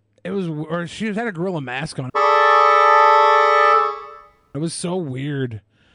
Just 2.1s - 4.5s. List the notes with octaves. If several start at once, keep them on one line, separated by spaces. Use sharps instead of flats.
G#4 A4 D5 A5 B5 C#6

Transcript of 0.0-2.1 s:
it was, or she had a gorilla mask on.